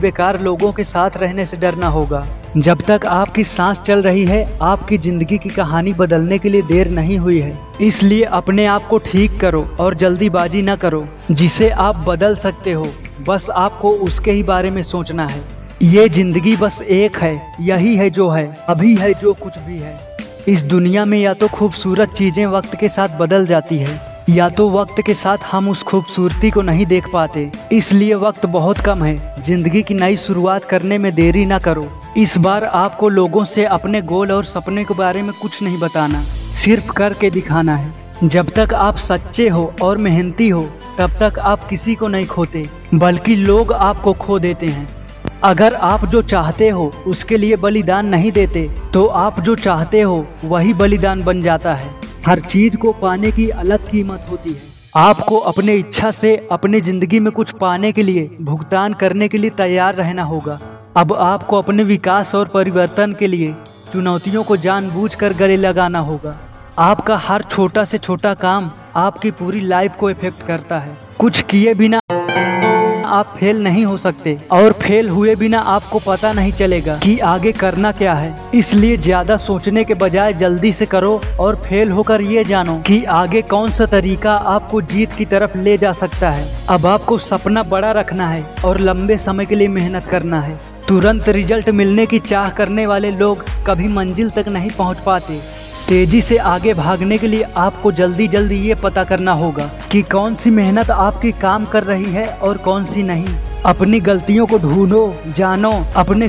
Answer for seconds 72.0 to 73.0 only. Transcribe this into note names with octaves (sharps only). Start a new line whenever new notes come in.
F3
G5
F#3 F#5
A3 F#5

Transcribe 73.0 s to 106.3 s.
आप फेल नहीं हो सकते और फेल हुए बिना आपको पता नहीं चलेगा कि आगे करना क्या है। इसलिए ज़्यादा सोचने के बजाय जल्दी से करो और फेल होकर ये जानो कि आगे कौन सा तरीका आपको जीत की तरफ़ ले जा सकता है। अब आपको सपना बड़ा रखना है और लंबे समय के लिए मेहनत करना है। तुरंत रिज़ल्ट मिलने की चाह करने वाले लोग कभी मंजिल तक नहीं पहुँच पाते। तेज़ी से आगे भागने के लिए आपको जल्दी जल्दी ये पता करना होगा कि कौन सी मेहनत आपकी काम कर रही है और कौन सी नहीं। अपनी गलतियों को ढूंढो, जानो, अपने